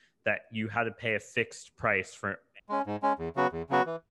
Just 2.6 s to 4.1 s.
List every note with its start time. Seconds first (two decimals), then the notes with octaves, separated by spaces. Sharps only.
2.69 G#3 C#4
2.86 G#2
3.02 G#3 C#4
3.19 E2
3.36 C#3 F#3 B3 F#4
3.52 E2
3.70 C#3 F#3 B3 F#4
3.86 E3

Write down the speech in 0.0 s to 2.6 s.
that you had to pay a fixed price for